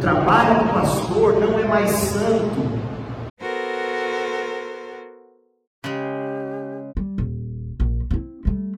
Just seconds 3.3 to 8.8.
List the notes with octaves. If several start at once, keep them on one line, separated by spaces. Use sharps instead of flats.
B3 F#4 A4 A#4 C5
C#3 G#3 G4
G3
D#1
A#1
C4 E4
G3 A3